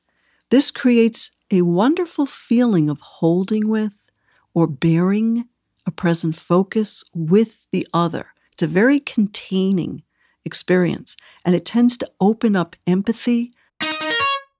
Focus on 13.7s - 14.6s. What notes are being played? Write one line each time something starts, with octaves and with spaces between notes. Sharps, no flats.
D#4
D#5
D#4
A#4
C#5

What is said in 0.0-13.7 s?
This creates a wonderful feeling of holding with or bearing a present focus with the other. It's a very containing experience. And it tends to open up empathy